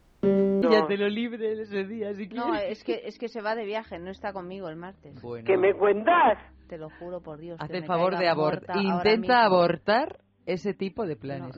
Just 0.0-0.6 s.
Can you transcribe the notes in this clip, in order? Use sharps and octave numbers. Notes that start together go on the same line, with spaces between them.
G3